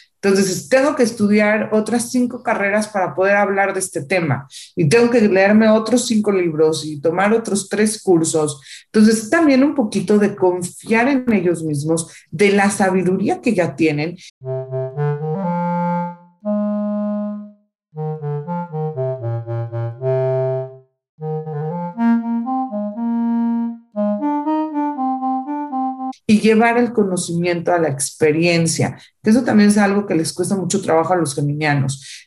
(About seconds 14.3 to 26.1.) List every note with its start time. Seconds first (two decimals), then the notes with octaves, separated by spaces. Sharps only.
14.44 C3
14.69 C3
14.95 D3
15.19 D#3
15.36 G3
15.44 F3
16.45 G#3
17.95 D#3
18.20 D3
18.45 F3
18.71 D#3
18.95 C3
19.20 A#2
19.46 A#2
19.70 A#2
19.96 C3
21.21 D#3
21.46 D#3
21.54 D3
21.62 D#3
21.71 F3
21.96 A#3
22.21 A#3
22.45 C4
22.71 G#3
22.96 A#3
23.96 G#3
24.21 D4
24.46 D#4
24.72 D4
24.97 C4
25.21 C4
25.46 D4
25.71 C4
25.96 C4